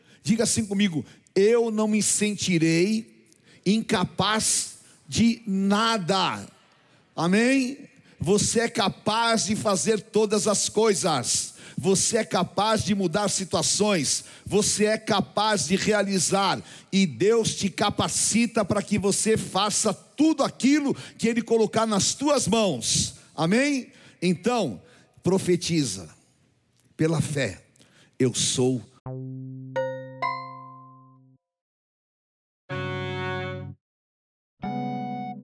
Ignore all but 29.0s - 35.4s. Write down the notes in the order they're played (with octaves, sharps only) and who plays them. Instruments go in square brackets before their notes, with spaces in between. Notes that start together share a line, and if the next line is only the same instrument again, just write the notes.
[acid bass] C3
[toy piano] C5 [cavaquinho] A#5
[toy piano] F5 B5 [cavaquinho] C6
[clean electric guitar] G2 C#3 [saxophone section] F#3
[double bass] C#3 B3 [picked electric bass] G3 G#3 [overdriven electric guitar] F#5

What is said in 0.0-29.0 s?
Diga assim comigo: eu não me sentirei incapaz de nada. Amém? Você é capaz de fazer todas as coisas. Você é capaz de mudar situações, você é capaz de realizar, e Deus te capacita para que você faça tudo aquilo que Ele colocar nas tuas mãos, amém? Então, profetiza, pela fé, eu sou